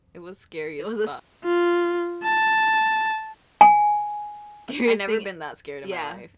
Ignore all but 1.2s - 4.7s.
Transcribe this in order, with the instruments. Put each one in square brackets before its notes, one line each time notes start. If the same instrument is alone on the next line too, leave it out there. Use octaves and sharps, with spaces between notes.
[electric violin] F4
A5
[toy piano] G#5